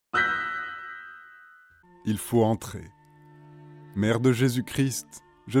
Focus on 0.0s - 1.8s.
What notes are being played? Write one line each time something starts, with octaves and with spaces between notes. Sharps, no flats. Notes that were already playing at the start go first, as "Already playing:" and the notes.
D#6 E6 F#6 G6 A#6 B6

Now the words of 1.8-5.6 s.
Il faut entrer. Mère de Jésus-Christ, je